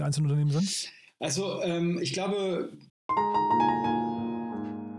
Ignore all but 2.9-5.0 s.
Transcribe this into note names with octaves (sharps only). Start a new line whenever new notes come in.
C6
G#3 A#5
A#5
A#2 A#5
G#5
A#5
A#2 G#5
A#2
G#2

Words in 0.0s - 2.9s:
einzelnen Unternehmen sind? Also ähm, ich glaube,